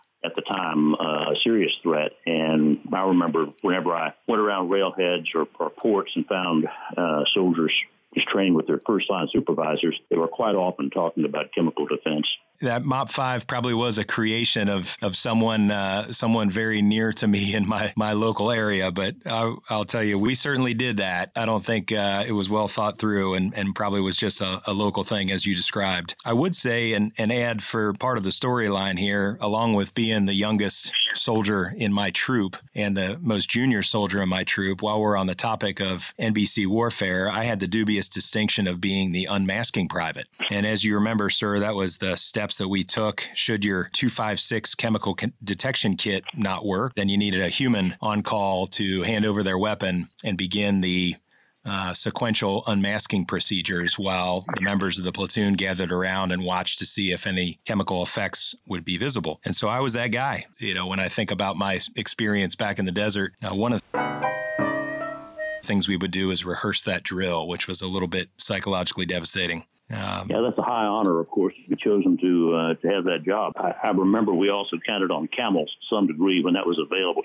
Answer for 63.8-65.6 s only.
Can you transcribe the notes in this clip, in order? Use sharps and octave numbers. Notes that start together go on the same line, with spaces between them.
D2 B2 B4 F#5
C5 D#5 G5 B5
C#2 D#4 D5
E5
D#5